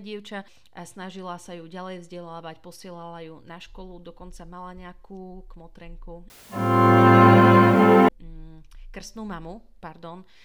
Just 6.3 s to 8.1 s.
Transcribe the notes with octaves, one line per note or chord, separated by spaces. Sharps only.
A2 G3 C4 F4
G3 C4 F4 A4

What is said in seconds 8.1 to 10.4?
mm, krstnú mamu, pardon,